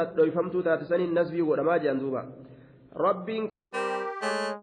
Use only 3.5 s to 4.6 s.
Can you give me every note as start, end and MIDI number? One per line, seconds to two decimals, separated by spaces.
3.73 4.03 55
3.73 4.05 60
3.73 4.31 67
3.73 4.10 70
4.22 4.56 56
4.22 4.49 57
4.22 4.52 73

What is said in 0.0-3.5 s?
دويفمتو تاتسني النسبي ورما جان دوبا. rabbiin